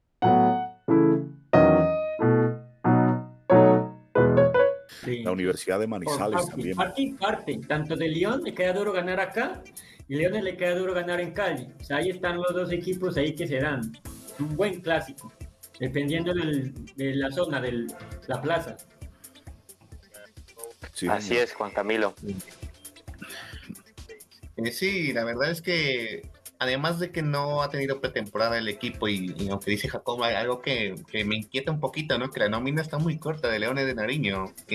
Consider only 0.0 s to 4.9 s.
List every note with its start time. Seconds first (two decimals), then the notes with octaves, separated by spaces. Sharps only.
0.22 A2 F#3 B3 F#5
0.88 C#3 E3 A3 E4
1.53 E2 D#3 F#3 C#4 D#5
2.19 B2 A3 E4
2.84 B2 F#3 B3 D#4
3.50 B2 F#3 A3 D#4 C#5
4.15 E2 B2 G#3 B4
4.37 C#5
4.54 B4
4.59 C#5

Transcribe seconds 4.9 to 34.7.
La Universidad de Manizales también. Parte y parte, tanto de León le queda duro ganar acá y León le queda duro ganar en Cali. O sea, ahí están los dos equipos ahí que se dan. Un buen clásico, dependiendo de la zona, de la plaza. Así es, Juan Camilo. Eh, sí, la verdad es que además de que no ha tenido pretemporada el equipo y, aunque dice Jacob algo que, me inquieta un poquito, ¿no? Que la nómina está muy corta de Leones de Nariño.